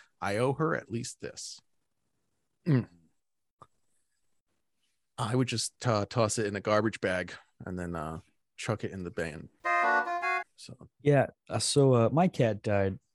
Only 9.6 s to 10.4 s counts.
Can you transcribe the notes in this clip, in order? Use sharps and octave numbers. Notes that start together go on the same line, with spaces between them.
F4 C5 D#5
A#3 D4 F#4 B4
F4
F#4 F5 G#5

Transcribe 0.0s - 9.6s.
I owe her at least this. Mm. I would just uh, toss it in a garbage bag and then uh, chuck it in the bin.